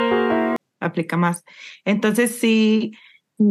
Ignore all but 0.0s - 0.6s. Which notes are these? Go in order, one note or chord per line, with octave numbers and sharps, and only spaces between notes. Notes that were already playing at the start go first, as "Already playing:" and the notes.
Already playing: A#3 A#4 C5
F#4 G#4
E4 F#4